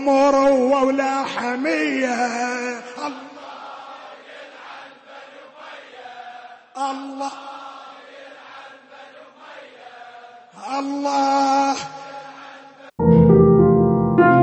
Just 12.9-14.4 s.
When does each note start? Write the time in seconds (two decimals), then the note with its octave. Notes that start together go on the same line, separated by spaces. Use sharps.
12.99 F1 E2 E3 A#4
13.29 G4
13.58 F4
14.18 C3 F4